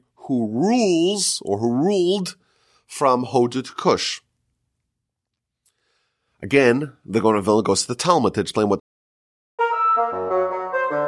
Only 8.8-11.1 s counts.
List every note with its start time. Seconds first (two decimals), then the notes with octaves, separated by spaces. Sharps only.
9.59 A#4
9.72 E6
9.97 A#3
10.12 F#2
10.29 F#3
10.50 F#3
10.73 C5
10.91 D3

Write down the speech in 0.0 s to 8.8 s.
who rules or who ruled from Hodu to Kush. Again, the Gaon goes to the Talmud to explain what